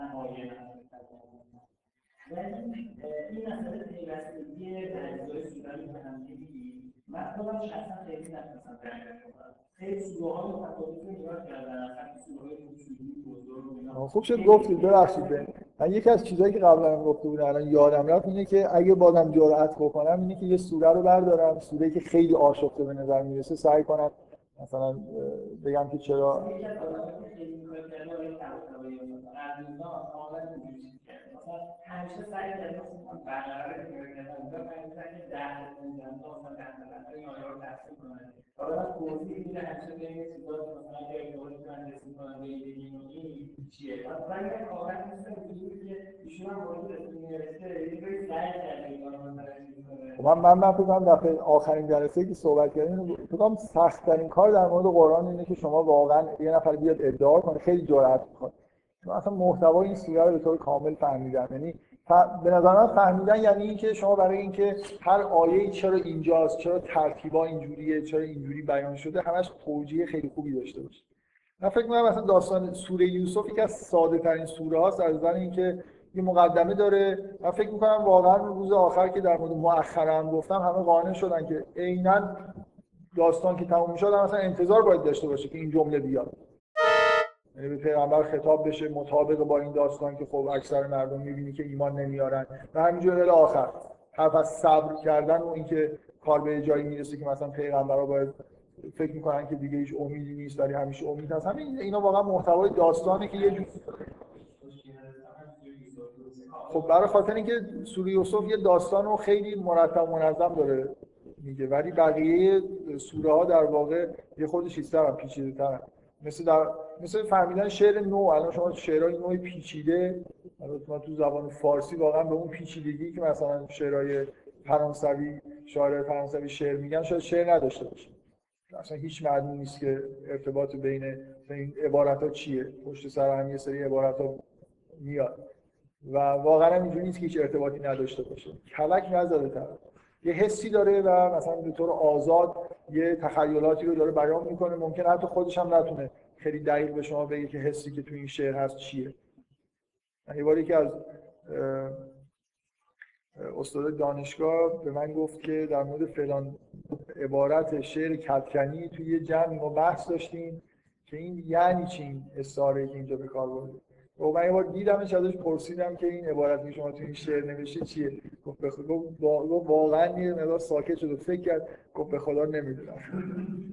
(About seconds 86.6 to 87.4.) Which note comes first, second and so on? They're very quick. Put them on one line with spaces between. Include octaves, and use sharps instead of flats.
D#5 A#4 A4 E5